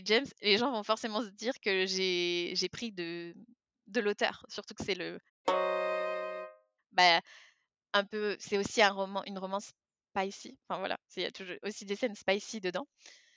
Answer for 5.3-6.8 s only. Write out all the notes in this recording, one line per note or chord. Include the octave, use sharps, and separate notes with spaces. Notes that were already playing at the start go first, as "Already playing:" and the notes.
F#3 C5 D#5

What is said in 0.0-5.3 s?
James, les gens vont forcément se dire que j'ai pris de, de l'auteur. Surtout que c'est le.